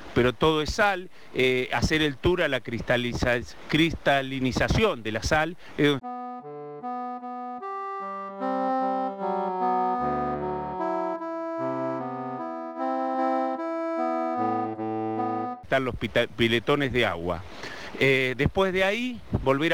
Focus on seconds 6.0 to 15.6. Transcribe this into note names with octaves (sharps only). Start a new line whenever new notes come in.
B3
D3
B3
B3
G4
G3
C4
G3
F#3
B3
D2
F#3
E4
E4
C3
B3
E4
C4
E4
E4
B3
A2
A2
B3